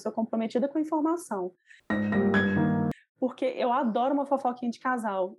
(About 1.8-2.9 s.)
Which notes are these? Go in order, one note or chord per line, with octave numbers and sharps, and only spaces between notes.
G#2 A#6
G3 A#3 A#6
G2 G#6
D#3 A#3